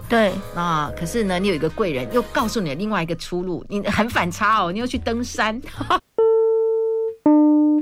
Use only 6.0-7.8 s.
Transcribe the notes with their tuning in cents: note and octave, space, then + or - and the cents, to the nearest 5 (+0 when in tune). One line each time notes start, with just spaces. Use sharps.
A4 +30
D4 +40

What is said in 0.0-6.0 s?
对。啊，可是呢，你有一个贵人又告诉你另外一个出路，你很反差哦，你又去登山，